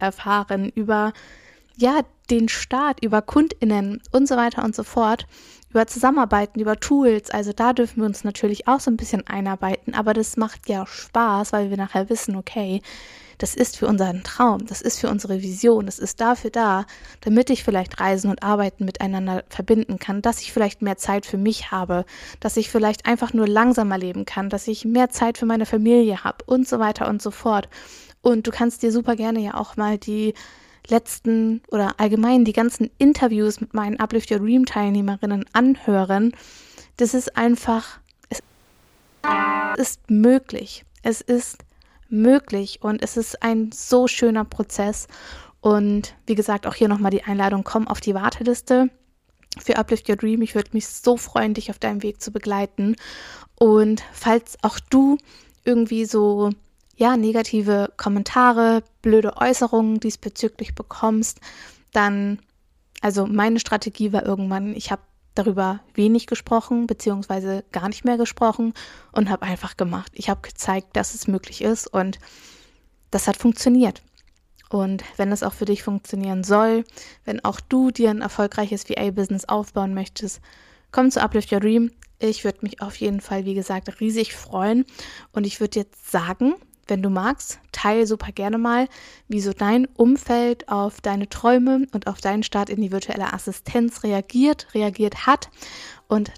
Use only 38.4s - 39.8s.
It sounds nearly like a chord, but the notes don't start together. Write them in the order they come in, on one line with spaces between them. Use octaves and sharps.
D4 G#3 G3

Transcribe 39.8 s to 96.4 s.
ist möglich. Es ist möglich und es ist ein so schöner Prozess. Und wie gesagt, auch hier nochmal die Einladung, komm auf die Warteliste für Uplift Your Dream. Ich würde mich so freuen, dich auf deinem Weg zu begleiten. Und falls auch du irgendwie so, ja, negative Kommentare, blöde Äußerungen diesbezüglich bekommst, dann, also meine Strategie war irgendwann, ich habe darüber wenig gesprochen, beziehungsweise gar nicht mehr gesprochen und habe einfach gemacht. Ich habe gezeigt, dass es möglich ist und das hat funktioniert. Und wenn es auch für dich funktionieren soll, wenn auch du dir ein erfolgreiches VA-Business aufbauen möchtest, komm zu Uplift Your Dream. Ich würde mich auf jeden Fall, wie gesagt, riesig freuen. Und ich würde jetzt sagen, wenn du magst, teile super gerne mal, wie so dein Umfeld auf deine Träume und auf deinen Start in die virtuelle Assistenz reagiert, reagiert hat. Und